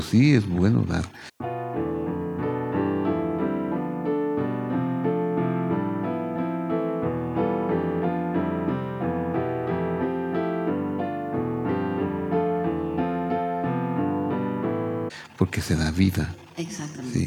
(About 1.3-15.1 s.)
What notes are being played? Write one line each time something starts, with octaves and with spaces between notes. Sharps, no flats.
B2 B3 F4
E2 D3 A3 D4
F2 D3 A3
B2 B3 D4 A4
G2 E3 A3 D4 G4
E2 D3 F3 A3 E4
D3 G3 C4 E4 G4
D3 F3 B3 D4
D3 A3 D4 A4
B2 G3 D4
C3 F3 C4
F3 A3 D4 A4
C3 F3 A3 E4
A2 G3 D4 A4
F3 B3 E4
F3 C4 E4
E3 A3 C4 E4
E2 B2 B3
E3 G3 B3 F4 A4
F2 E3 A3 D4 G4
F3 B3 D4 F4
F2 D3 G3 C4 E4
C3 G3 C4
F2 E3 B3 F4
B2 B3 E4 G4
F2 E3 A3 E4 G4
F3 C4 G4
F3 A3 E4 G4
G2 D3 G3 B3
D3 A3 D4 F4
E2 B2 A3
G2 F3 C4 G4
F2 D3 G3
F3 A3 D4 F4 A4
E2 D3 A3
F3 C4 F4 A4
F3 C4 F4 A4
C3 F3 B3
G2 D3 F3 B3
B2 G3 B3 D4
A2 E3 B3 E4